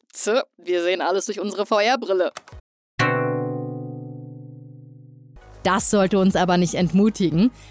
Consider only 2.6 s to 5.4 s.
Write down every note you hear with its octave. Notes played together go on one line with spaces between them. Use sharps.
B2 D3 C4 F#4 E5 G5